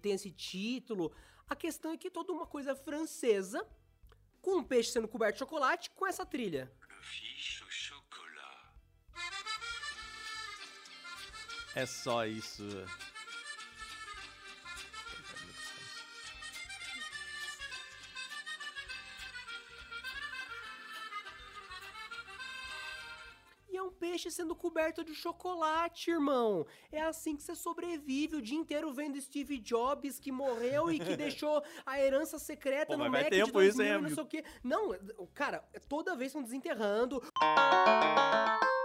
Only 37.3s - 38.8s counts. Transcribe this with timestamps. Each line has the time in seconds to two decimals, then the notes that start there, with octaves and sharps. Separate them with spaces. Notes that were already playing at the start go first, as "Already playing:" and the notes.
37.36 C6
37.41 D#3 A#5
37.57 C#4 A#5
37.71 F#4 C#6
37.86 A3
38.02 D#3
38.17 C#4
38.32 A3
38.46 A4
38.62 C5